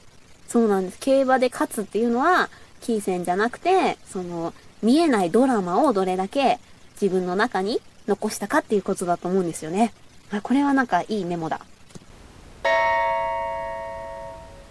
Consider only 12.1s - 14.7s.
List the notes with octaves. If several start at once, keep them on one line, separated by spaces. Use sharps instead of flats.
C#5 E5 A#5 A#6 C#7